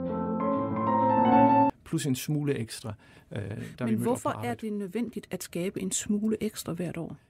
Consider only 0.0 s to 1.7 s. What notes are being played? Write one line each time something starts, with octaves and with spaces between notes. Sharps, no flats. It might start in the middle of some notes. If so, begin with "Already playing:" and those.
Already playing: F2 C4
A3
A3
C#4 C6
A2
A2
C6
C4 A#5
C4
A5
A#2
F#5
C#4 A5
C#4 A5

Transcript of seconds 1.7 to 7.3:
plus en smule ekstra. Øh, der Men hvorfor er det nødvendigt at skabe en smule ekstra hvert år?